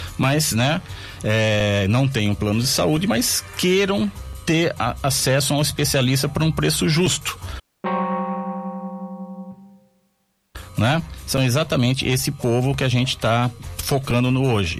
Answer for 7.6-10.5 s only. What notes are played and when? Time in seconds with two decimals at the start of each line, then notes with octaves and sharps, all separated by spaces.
7.84 F#3 G3 C5 G5 A#5 C#6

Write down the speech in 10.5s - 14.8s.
né? São exatamente esse povo que a gente está focando no hoje.